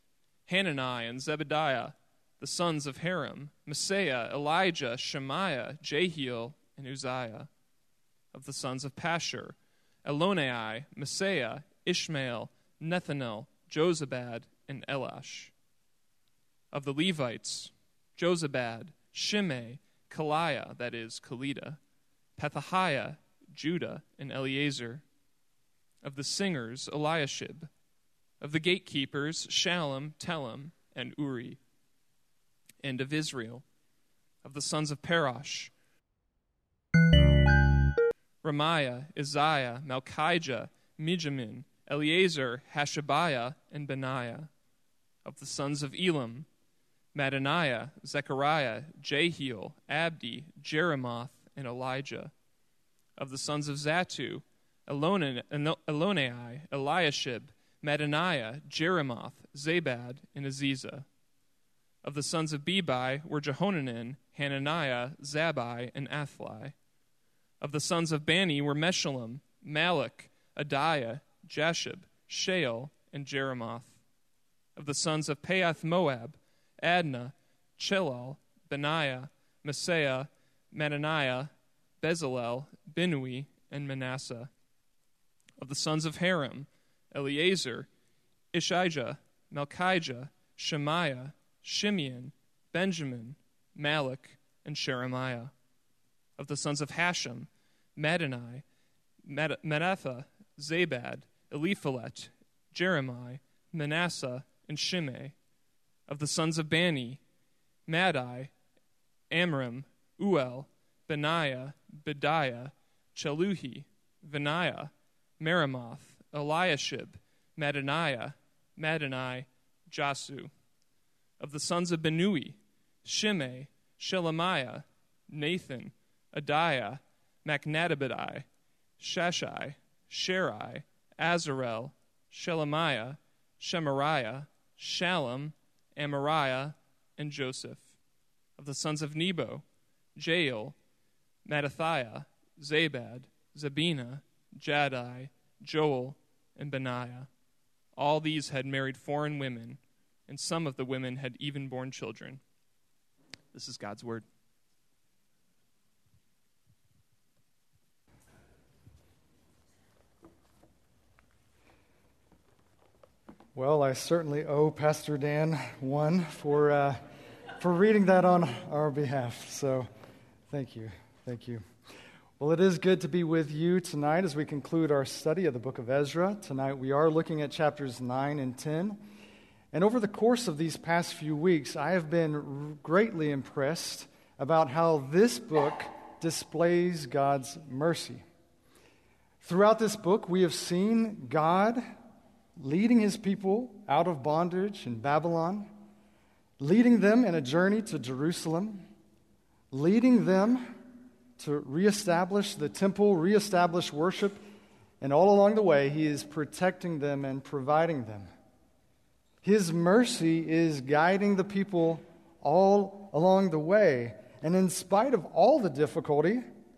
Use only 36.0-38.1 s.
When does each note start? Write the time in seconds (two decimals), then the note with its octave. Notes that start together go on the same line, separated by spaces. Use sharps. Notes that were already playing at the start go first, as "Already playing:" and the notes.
36.94 E3 F#6 C7
37.13 C#2 D5 B6 F#7
37.46 G#5 F#6 G6
37.98 A#4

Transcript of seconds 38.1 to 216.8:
Ramiah, Isaiah, Malchijah, Mijamin, Eleazar, Hashabiah, and Benaiah. Of the sons of Elam, Mattaniah, Zechariah, Jehiel, Abdi, Jeremoth, and Elijah. Of the sons of Zattu, Elioenai, Eliashib, Mattaniah, Jeremoth, Zabad, and Aziza. Of the sons of Bebai were Jehohanan, Hananiah, Zabbai, and Athlai. Of the sons of Bani were Meshullam, Malluch, Adaiah, Jashub, Sheal, and Jeremoth. Of the sons of Pahath Moab, Adna, Chelal, Benaiah, Maaseiah, Mattaniah, Bezalel, Binnui, and Manasseh. Of the sons of Harim, Eleazar, Isshijah, Malchijah, Shemaiah, Shimeon, Benjamin, Malluch, and Shemariah. Of the sons of Hashum, Madani, Manasseh, Zabad, Eliphelet, Jeremiah, Manasseh, and Shimei of the sons of Bani, Madai, Amram, Uel, Benaiah, Bediah, Cheluhi, Venaiah, Meremoth, Eliashib, Mattaniah, Madani, Jaasu. Of the sons of Binnui, Shimei, Shelemiah, Nathan, Adaiah, Machnadabadai, Shashai, Sharai, Azarel, Shelemiah, Shemariah, Shallum, Amariah, and Joseph. Of the sons of Nebo, Jael, Mattithiah, Zabad, Zebina, Jaddai, Joel, and Benaiah. All these had married foreign women, and some of the women had even borne children. This is God's word. Well, I certainly owe Pastor Dan one for, uh, for reading that on our behalf. So thank you. Thank you. Well, it is good to be with you tonight as we conclude our study of the book of Ezra. Tonight we are looking at chapters 9 and 10. And over the course of these past few weeks, I have been greatly impressed about how this book displays God's mercy. Throughout this book, we have seen God leading his people out of bondage in Babylon, leading them in a journey to Jerusalem, leading them to reestablish the temple, reestablish worship, and all along the way, he is protecting them and providing them. His mercy is guiding the people all along the way. And in spite of all the difficulty,